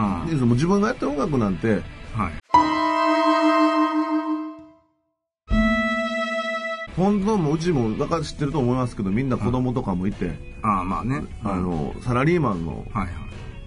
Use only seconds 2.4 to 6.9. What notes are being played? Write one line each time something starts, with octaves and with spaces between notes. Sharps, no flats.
D#4 E5 B5 C6
A3 A#3 E5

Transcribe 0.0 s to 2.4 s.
いいですもう自分がやってる音楽なんて、はい。